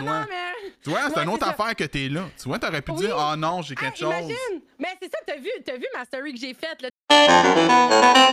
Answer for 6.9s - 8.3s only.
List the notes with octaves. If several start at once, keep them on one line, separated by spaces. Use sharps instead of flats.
D4
F2
F#2
E3
B3
A2
B3
C4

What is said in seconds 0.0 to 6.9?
Non, non, mais. Tu vois, c'est Ouais, une autre affaire que t'es là. Tu vois, t'aurais pu Oui. dire, ah non, j'ai quelque Hey, chose. imagine! Mais c'est ça, t'as vu, t'as vu ma story que j'ai faite, là.